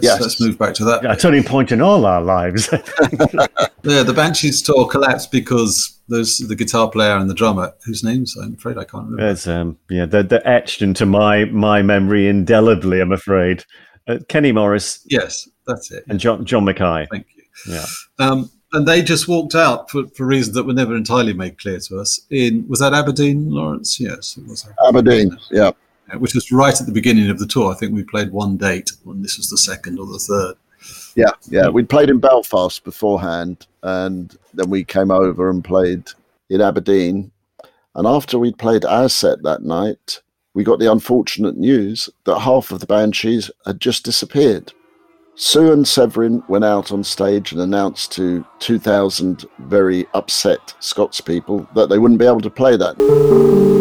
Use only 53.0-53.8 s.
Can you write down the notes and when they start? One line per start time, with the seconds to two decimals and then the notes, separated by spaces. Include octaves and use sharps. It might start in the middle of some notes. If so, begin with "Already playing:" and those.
Already playing: D4 G#4
53.08 D3 A4
53.30 A#3 G4
53.52 G3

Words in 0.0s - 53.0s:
yes. let's move back to that. Yeah, a turning point in all our lives. yeah, the Banshees tour collapsed because those the guitar player and the drummer, whose names I'm afraid I can't remember. It's, um, yeah, they're, they're etched into my my memory indelibly. I'm afraid. Uh, Kenny Morris. Yes, that's it. And John John McKay. Thank you. Yeah. Um, and they just walked out for, for reasons that were never entirely made clear to us. In was that Aberdeen, Lawrence? Yes, it was Aberdeen. Aberdeen yeah. which was right at the beginning of the tour. I think we played one date when this was the second or the third. Yeah, yeah. We'd played in Belfast beforehand, and then we came over and played in Aberdeen. And after we'd played our set that night, we got the unfortunate news that half of the Banshees had just disappeared. Sioux and Severin went out on stage and announced to 2,000 very upset Scots people that they wouldn't be able to play that